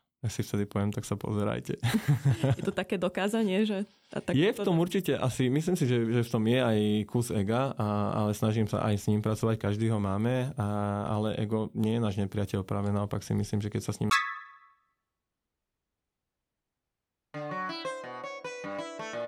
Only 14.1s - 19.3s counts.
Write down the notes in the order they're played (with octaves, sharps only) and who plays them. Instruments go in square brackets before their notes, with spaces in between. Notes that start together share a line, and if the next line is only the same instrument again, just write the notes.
[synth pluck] C#6 D#6 E6 G#6 A6 B6
[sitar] D3
F#3
E4
C5
B2
C#5
B4
G2
E4
A3
A#2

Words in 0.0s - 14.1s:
Ja si vtedy poviem, tak sa pozerajte. Je to také dokázanie, že... A tak je v tom určite asi, myslím si, že, že v tom je aj kus ega, a, ale snažím sa aj s ním pracovať, každý ho máme, a, ale ego nie je náš nepriateľ, práve naopak si myslím, že keď sa s ním